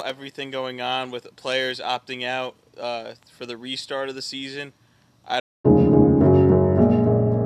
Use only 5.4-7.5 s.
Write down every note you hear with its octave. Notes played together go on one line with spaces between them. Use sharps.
F1 D#2 C#3 F3 G#3
F1 D#2 C#3 F3 G#3
F#2 C#3 F#3
F#2 C#3 F#3
A#1 A#2 G#3
A#1 A#2 G#3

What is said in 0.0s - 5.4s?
everything going on with players opting out uh, for the restart of the season, I